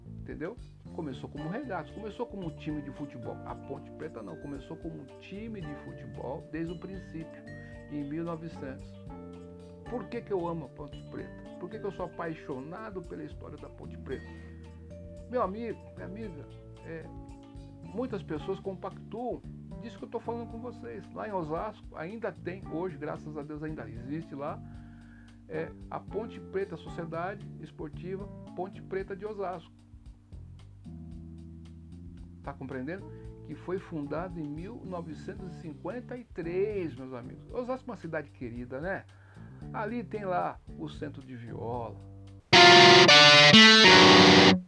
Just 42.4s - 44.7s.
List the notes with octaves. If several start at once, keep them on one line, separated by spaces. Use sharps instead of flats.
F#3 F4
D5 F#5
A3
G2 F#3